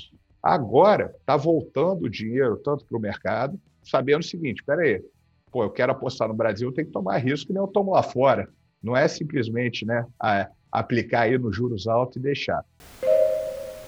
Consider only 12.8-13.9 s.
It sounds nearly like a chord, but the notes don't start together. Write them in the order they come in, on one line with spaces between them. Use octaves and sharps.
C5 D#5 C#5